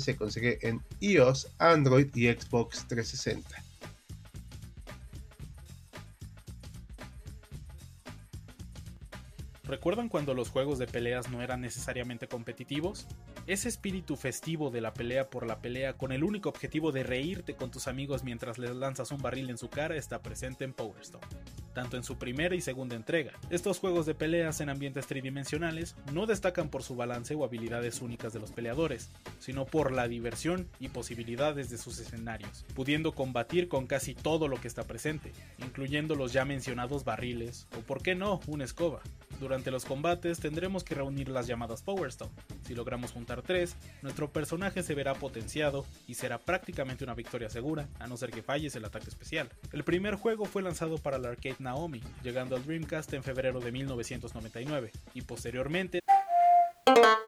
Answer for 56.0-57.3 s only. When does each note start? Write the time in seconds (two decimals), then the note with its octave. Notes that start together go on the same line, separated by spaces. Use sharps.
56.09 G5
56.28 F5
56.87 C4
56.96 A#3
57.03 A3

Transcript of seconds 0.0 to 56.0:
se consigue en iOS, Android y Xbox 360. ¿Recuerdan cuando los juegos de peleas no eran necesariamente competitivos? Ese espíritu festivo de la pelea por la pelea con el único objetivo de reírte con tus amigos mientras les lanzas un barril en su cara está presente en Power Stone, tanto en su primera y segunda entrega. Estos juegos de peleas en ambientes tridimensionales no destacan por su balance o habilidades únicas de los peleadores, sino por la diversión y posibilidades de sus escenarios, pudiendo combatir con casi todo lo que está presente, incluyendo los ya mencionados barriles o por qué no, una escoba. Durante los combates tendremos que reunir las llamadas Power Stone. Si logramos juntar 3, nuestro personaje se verá potenciado y será prácticamente una victoria segura, a no ser que falles el ataque especial. El primer juego fue lanzado para el arcade Naomi, llegando al Dreamcast en febrero de 1999, y posteriormente